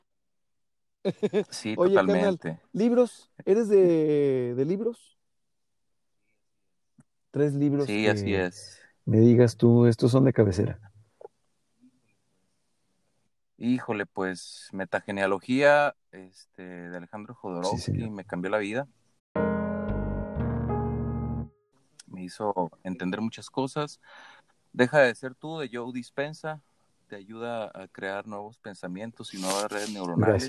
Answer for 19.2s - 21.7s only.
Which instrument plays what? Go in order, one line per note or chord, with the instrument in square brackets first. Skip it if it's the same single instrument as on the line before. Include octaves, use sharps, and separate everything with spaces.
[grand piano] F1 G#3 A#4
[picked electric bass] G1
D2 A#2
[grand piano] G#4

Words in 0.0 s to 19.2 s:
Sí, totalmente. ¿libros? ¿Eres de, libros? Tres libros. Sí, así es. Me digas tú, estos son de cabecera. Híjole, pues metagenealogía este, de Alejandro Jodorowsky me cambió la vida,